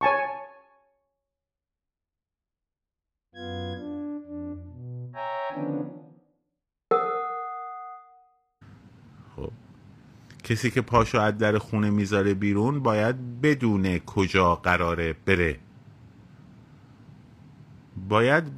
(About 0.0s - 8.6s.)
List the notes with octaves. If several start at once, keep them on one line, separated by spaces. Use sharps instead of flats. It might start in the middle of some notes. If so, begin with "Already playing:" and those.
C#5 G#5 A5 C#6
F#2 B3 F4 G#6
D4
F2 D4
B2
C#5 E5 G5 G#5 A#5
D3 D#3 F3 B3 C#4 D4
A#4 F#5 D#6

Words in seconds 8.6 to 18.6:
خب. کسی که پاشو از در خونه می‌ذاره بیرون باید بدونه کجا قراره بره. باید